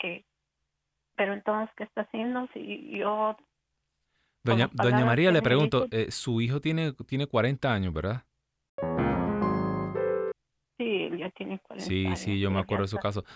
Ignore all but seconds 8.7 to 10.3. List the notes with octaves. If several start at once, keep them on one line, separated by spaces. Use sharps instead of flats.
E2 C#5
C#2 A#2
F2
G#3
G#1 F#3 G#4 C6
G4 A4 B4 C5